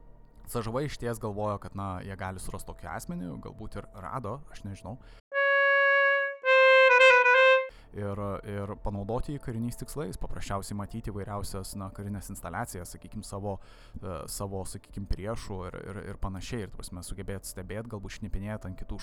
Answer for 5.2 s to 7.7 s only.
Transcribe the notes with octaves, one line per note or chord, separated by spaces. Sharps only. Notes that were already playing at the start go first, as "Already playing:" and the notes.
C#5
C5
B4
C5
B4
B4
C5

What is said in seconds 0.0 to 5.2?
CŽV iš ties galvojo, kad, na, jie gali surasti tokį asmenį, galbūt ir rado, aš nežinau,